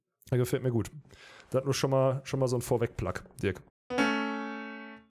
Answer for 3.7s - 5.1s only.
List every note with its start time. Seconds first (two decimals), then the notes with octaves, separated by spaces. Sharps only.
3.90 B3
3.98 A3 C#4